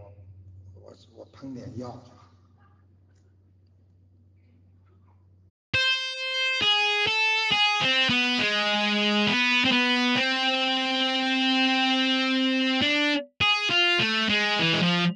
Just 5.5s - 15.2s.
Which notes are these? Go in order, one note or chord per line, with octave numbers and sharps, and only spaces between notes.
C5
G#4
A4
G#4
C4
B3
G#3
B3
C4
B3
C4
D4
G#4
F4
A3
G#3
E3
G#3
F3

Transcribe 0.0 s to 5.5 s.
我我我喷点药就好。